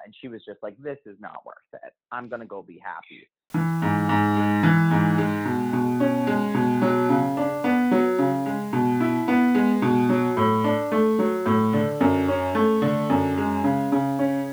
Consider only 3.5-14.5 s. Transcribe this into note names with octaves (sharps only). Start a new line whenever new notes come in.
E3
G#2
G#2
G#3
E3
G#2
G#3
B2
B2
C#4
G#3
B2
F#3
C#3
D4
B3
F#3
C#3
G#3
B2
E4
B3
G#3
B2
F#3
A2
D4
A3
F#3
A2
D3
F#2
C#4
A3
D3
F#2
G#3
C#3
C#3
C#4